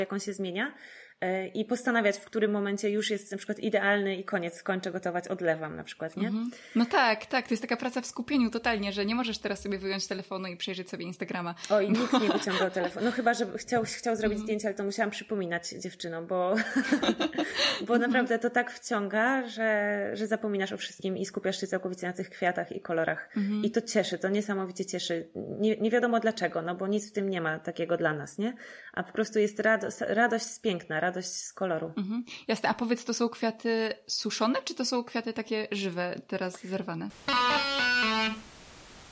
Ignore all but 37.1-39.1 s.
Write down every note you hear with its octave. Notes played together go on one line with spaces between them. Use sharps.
C#4
B3
D4
C#4
B3
A3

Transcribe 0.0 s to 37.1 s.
jak on się zmienia i postanawiać, w którym momencie już jest na przykład idealny i koniec, kończę gotować, odlewam na przykład, nie? Mhm. No tak, tak, to jest taka praca w skupieniu totalnie, że nie możesz teraz sobie wyjąć telefonu i przejrzeć sobie Instagrama. Oj, nikt nie wyciągał telefonu. No chyba, że chciał, chciał zrobić mhm. zdjęcie, ale to musiałam przypominać dziewczynom, bo, bo naprawdę to tak wciąga, że, że zapominasz o wszystkim i skupiasz się całkowicie na tych kwiatach i kolorach. Mhm. I to cieszy, to niesamowicie cieszy. Nie, nie wiadomo dlaczego, no bo nic w tym nie ma takiego dla nas, nie? A po prostu jest radość, radość piękna, radość radość z koloru. Mhm. Jasne, a powiedz, to są kwiaty suszone, czy to są kwiaty takie żywe, teraz zerwane?